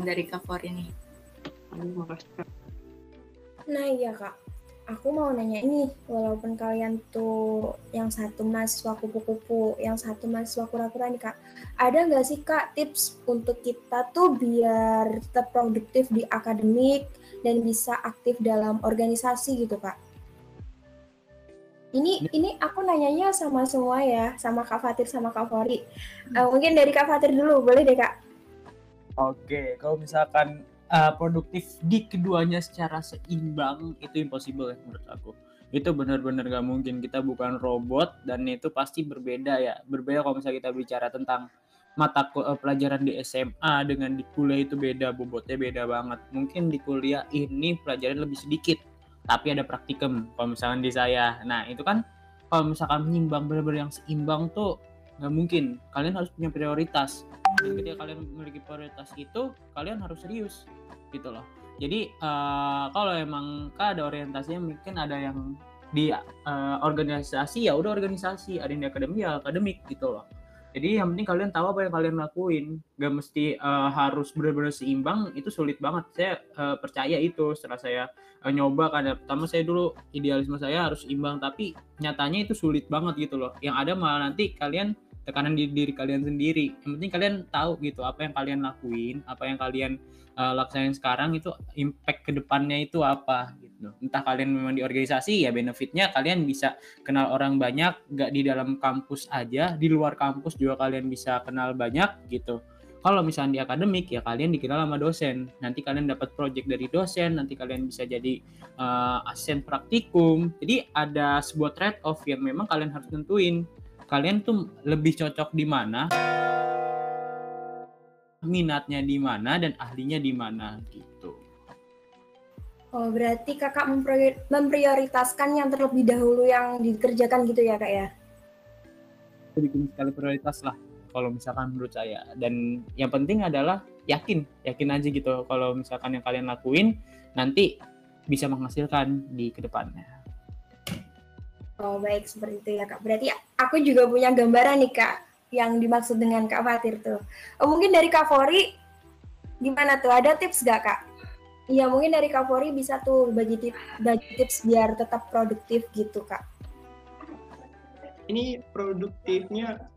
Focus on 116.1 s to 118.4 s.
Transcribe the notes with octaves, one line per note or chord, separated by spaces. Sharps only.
D#3 B3 F4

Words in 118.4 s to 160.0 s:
minatnya di mana, dan ahlinya di mana gitu. Oh, berarti kakak memprioritaskan yang terlebih dahulu yang dikerjakan gitu ya kak ya? Bikin sekali prioritas lah kalau misalkan menurut saya. Dan yang penting adalah yakin, yakin aja gitu. Kalau misalkan yang kalian lakuin nanti bisa menghasilkan di ke depannya. Oh baik seperti itu ya kak. Berarti aku juga punya gambaran nih kak yang dimaksud dengan Kak Fatir tuh. Oh, mungkin dari Kak Fori gimana tuh? Ada tips gak Kak? Iya mungkin dari Kak Fori bisa tuh bagi tips, bagi tips biar tetap produktif gitu Kak. Ini produktifnya